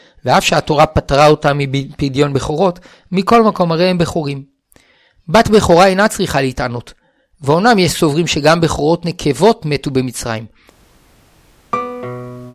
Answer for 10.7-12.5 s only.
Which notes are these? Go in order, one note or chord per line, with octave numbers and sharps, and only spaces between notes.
B3 D6
B2